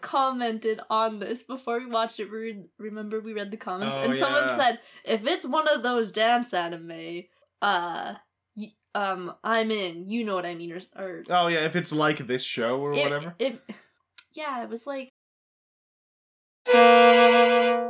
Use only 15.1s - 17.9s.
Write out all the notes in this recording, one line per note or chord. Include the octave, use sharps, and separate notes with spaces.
A#3 B4